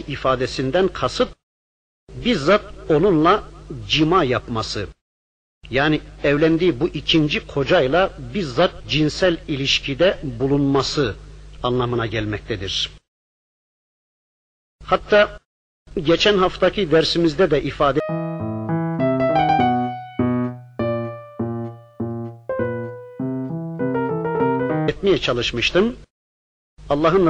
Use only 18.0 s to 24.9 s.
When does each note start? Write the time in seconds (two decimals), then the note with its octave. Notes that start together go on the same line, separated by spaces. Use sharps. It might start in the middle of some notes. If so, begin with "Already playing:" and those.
Already playing: D#5
18.09 E3
18.40 A2
18.69 E3
18.99 C3 E5
19.20 E5
19.29 D#3
19.35 G5
19.39 F#5
19.49 G5
19.59 B2 F#5
20.19 B2
20.79 A#2 D5
21.39 A#2
22.00 A#2
22.49 C5
22.59 A#2 B4
23.19 C3
23.50 E3
23.79 C3 B4
23.94 A#4
24.09 E3 A4
24.25 A#4
24.35 A4
24.40 C3 A#4
24.59 B4
24.69 D#3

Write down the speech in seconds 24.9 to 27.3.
etmeye çalışmıştım. Allah'ın